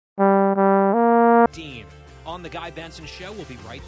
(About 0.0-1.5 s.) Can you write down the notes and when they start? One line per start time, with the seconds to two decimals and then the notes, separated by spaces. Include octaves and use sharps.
0.19 G3
0.56 G3
0.94 A#3